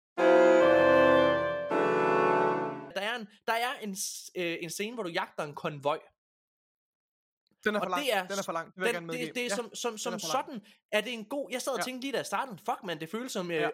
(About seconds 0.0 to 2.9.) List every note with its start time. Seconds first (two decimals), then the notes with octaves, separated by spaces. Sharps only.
0.18 F#3 B3 E4 F4 G#4 C5
0.60 F2 C3 E3 C5 D5
1.71 C#3 E3 F#3 A3 D4 E4